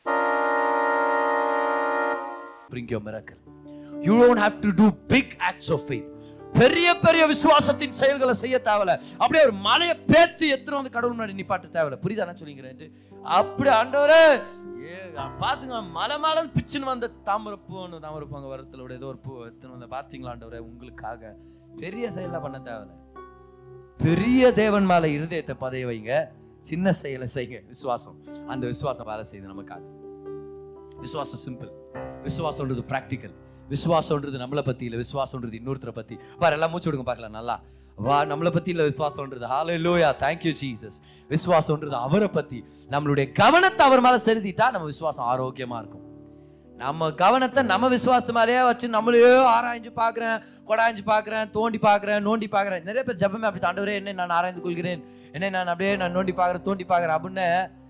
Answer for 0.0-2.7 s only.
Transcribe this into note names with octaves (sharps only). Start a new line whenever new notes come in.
C#4 D4 F4 A#4 D#5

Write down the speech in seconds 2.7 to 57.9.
bring you a miracle. You don't have to do big acts of faith. பெரிய பெரிய விசுவாசத்தின் செயல்களை செய்ய தேவையில்ல. அப்படியே ஒரு மலையை பேத்து எத்தனை வந்து கடவுள் முன்னாடி நிப்பாட்ட தேவையில்ல. புரியுதா சொல்லிங்கிறேன் அப்படி ஆண்டவரே பாத்துங்க மலை மேல பிச்சுன்னு வந்த தாமரப்பூன்னு தாமரப்பூங்க தாமரப்பூ அங்கே வரத்துல ஏதோ ஒரு பூ எடுத்துன்னு வந்த பார்த்தீங்களா ஆண்டவரே உங்களுக்காக. பெரிய செயலாம் பண்ண தேவையில்ல. பெரிய தேவன் மேல இருதயத்தை பதைய வைங்க. சின்ன செயலை செய்யுங்க. விசுவாசம். அந்த விசுவாசம் வேலை செய்யுது நமக்காக. விசுவாசம் சிம்பிள் விசுவாசம்ன்றது பிராக்டிக்கல் விசுவாசம்ன்றது நம்மளை பத்தி இல்லை. விசுவாசம்ன்றது இன்னொருத்தரை பத்தி. பாரு எல்லாம் மூச்சு விடுங்க பார்க்கலாம் நல்லா. வா நம்மளை பத்தி இல்ல விசுவாசம்ன்றது ஹalleluya லோயா தேங்க்யூ ஜீசஸ் விசுவாசம்ன்றது அவரை பத்தி. நம்மளுடைய கவனத்தை அவர் மேல செலுத்திட்டா நம்ம விசுவாசம் ஆரோக்கியமா இருக்கும். நம்ம கவனத்தை நம்ம விசுவாசத்து மாதிரியே வச்சு நம்மளையோ ஆராய்ஞ்சு பார்க்குறேன் கொடாய்ஞ்சு பார்க்குறேன் தோண்டி பார்க்குறேன் நோண்டி பார்க்குறேன். நிறைய பேர் ஜபமே அப்படி தாண்டவரே என்ன நான் ஆராய்ந்து கொள்கிறேன். என்ன நான் அப்படியே நான் நோண்டி பார்க்குறேன் தோண்டி பார்க்குறேன் அப்படின்னு